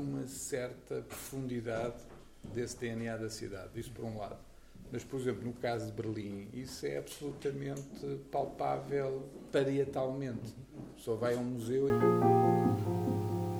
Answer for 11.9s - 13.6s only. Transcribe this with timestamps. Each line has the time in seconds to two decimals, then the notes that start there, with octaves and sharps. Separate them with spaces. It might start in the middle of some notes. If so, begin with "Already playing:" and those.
Already playing: A#2 G#4
12.00 F3 G#4
12.21 A#2 G4
12.43 F3
12.65 G#2
12.85 F3
13.06 G#2
13.28 F3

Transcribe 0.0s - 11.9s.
uma certa profundidade desse DNA da cidade. Isso por um lado. Mas, por exemplo, no caso de Berlim, isso é absolutamente palpável parietalmente. Só vai a um museu